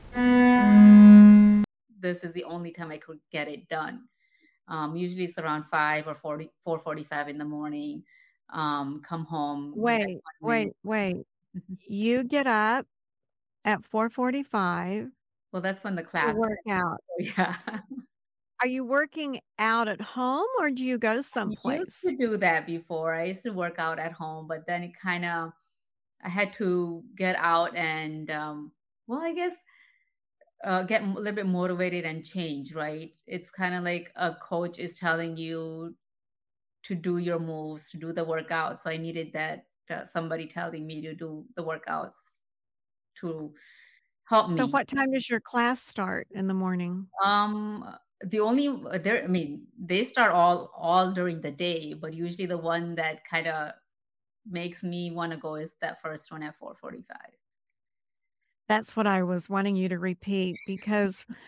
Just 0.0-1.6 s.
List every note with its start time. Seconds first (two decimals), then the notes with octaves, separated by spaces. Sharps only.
0.15 B3
0.59 G#3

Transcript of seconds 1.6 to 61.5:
this is the only time i could get it done. Um, usually it's around 5 or 40 4.45 in the morning. Um, come home wait wait wait. You get up at 4.45 well, that's when the class work out. Yeah. Are you working out at home or do you go someplace? I used to do that before. I used to work out at home, but then it kind of, I had to get out and, um, well, I guess uh, get a little bit motivated and change, right? It's kind of like a coach is telling you to do your moves, to do the workout. So I needed that uh, somebody telling me to do the workouts to help me. So what time does your class start in the morning? Um the only there I mean they start all all during the day, but usually the one that kind of makes me want to go is that first one at 4:45. That's what I was wanting you to repeat because